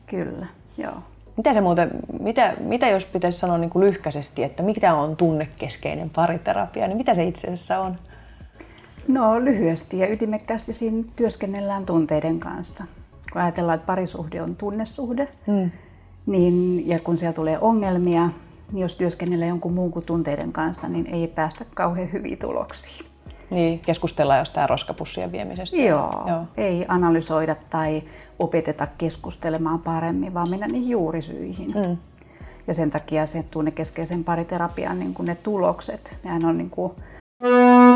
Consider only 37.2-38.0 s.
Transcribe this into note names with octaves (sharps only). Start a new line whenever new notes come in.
B3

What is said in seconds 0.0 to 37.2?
Kyllä, joo. Mitä, se muuten, mitä, mitä jos pitäisi sanoa niin kuin lyhkäisesti, että mikä on tunnekeskeinen pariterapia, niin mitä se itse asiassa on? No lyhyesti ja ytimekkäästi siinä työskennellään tunteiden kanssa. Kun ajatellaan, että parisuhde on tunnesuhde, hmm. niin, ja kun siellä tulee ongelmia, niin jos työskennellään jonkun muun kuin tunteiden kanssa, niin ei päästä kauhean hyviä tuloksia. Niin, keskustellaan jostain roskapussien viemisestä. Joo, Joo, ei analysoida tai opeteta keskustelemaan paremmin, vaan mennä niihin juurisyihin. Mm. Ja sen takia se tunnekeskeisen pariterapian niin ne tulokset, nehän on, niin kuin,